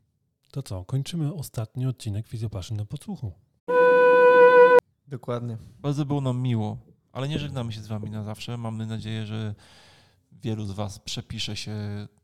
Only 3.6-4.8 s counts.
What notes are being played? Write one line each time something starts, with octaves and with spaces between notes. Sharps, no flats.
B4